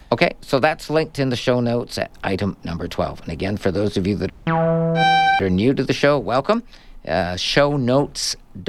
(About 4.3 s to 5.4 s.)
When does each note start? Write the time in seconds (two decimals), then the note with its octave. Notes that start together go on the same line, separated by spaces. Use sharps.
4.47 E3
4.97 G5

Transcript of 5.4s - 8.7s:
are new to the show, welcome. Uh, show